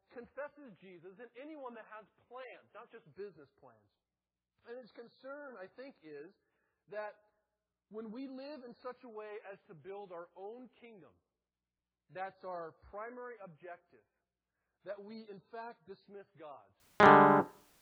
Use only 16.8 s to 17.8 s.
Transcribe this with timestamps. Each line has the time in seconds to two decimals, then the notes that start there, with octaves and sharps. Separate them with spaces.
17.00 G#3
17.03 G3
17.06 D3